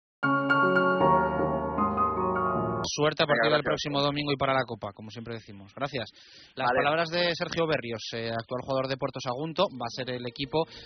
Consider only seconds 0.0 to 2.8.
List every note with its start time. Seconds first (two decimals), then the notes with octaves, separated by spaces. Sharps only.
0.23 C#3 C#6 F6
0.49 C#6 F6
0.63 F#3
0.75 C#6 F6
1.00 D#2 A#5 C#6
1.39 D#2
1.78 G#2 C6 D#6
1.97 C6 D#6
2.16 F#3 A#5 C#6
2.35 C#6 F6
2.55 A#1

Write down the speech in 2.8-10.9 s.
Suerte a partir Venga, del próximo domingo y para la Copa, como siempre decimos. Gracias. Las Vale. palabras de Sergio Berrios, eh, actual jugador de Puerto Sagunto, va a ser el equipo